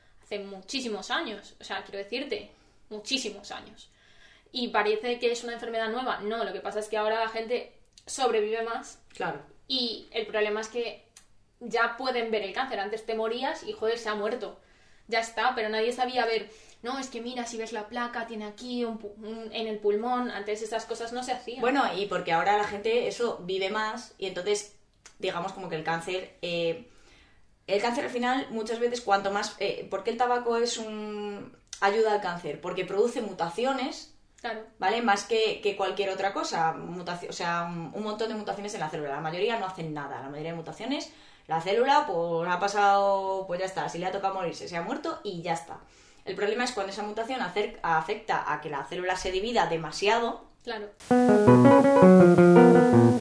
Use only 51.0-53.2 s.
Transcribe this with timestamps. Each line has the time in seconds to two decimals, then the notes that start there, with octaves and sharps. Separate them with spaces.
51.11 B3
51.29 G#3
51.47 B2 B4
51.65 C#4
51.71 B4
51.84 C#4
51.96 B4
52.02 F#3
52.20 F3
52.38 F3
52.56 B3 A#4
52.75 B3
52.93 A#2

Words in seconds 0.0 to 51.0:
hace muchísimos años. O sea, quiero decirte, muchísimos años. Y parece que es una enfermedad nueva. No, lo que pasa es que ahora la gente sobrevive más Claro. y el problema es que ya pueden ver el cáncer. Antes te morías y joder, se ha muerto. Ya está, pero nadie sabía ver. No, es que mira, si ves la placa, tiene aquí un un- en el pulmón. Antes esas cosas no se hacían. Bueno, y porque ahora la gente eso vive más y entonces digamos como que el cáncer eh, el cáncer al final muchas veces cuanto más eh, ¿por qué el tabaco es un ayuda al cáncer? Porque produce mutaciones Claro. ¿vale? Más que, que cualquier otra cosa, mutación, o sea, un, un montón de mutaciones en la célula. La mayoría no hacen nada, la mayoría de mutaciones, la célula pues ha pasado, pues ya está, si le ha tocado morirse, se ha muerto y ya está. El problema es cuando esa mutación afecta a que la célula se divida demasiado, Claro.